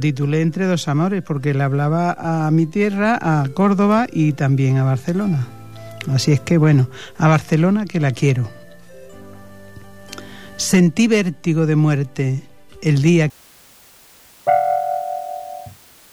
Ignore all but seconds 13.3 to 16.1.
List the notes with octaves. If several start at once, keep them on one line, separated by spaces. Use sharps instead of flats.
D5 F5 F#5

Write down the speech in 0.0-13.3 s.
titulé Entre dos amores, porque le hablaba a mi tierra, a Córdoba y también a Barcelona. Así es que bueno, a Barcelona que la quiero. Sentí vértigo de muerte el día